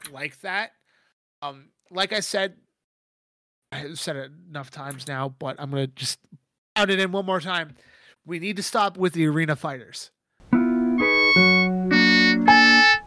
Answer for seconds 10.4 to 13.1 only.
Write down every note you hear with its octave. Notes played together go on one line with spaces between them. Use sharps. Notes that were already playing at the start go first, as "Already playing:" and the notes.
B3 E4 F4
D#4 G#4 B4 C#6
F#3 F#4
A#3 D4 F#4
A4 G#5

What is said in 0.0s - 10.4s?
like that. Um, like I said, I've said it enough times now, but I'm gonna just out it in one more time. We need to stop with the arena fighters.